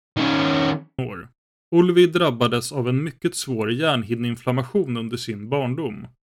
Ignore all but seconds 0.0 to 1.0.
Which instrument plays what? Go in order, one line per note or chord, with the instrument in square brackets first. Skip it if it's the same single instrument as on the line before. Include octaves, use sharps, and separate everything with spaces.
[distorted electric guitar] D#3 C#4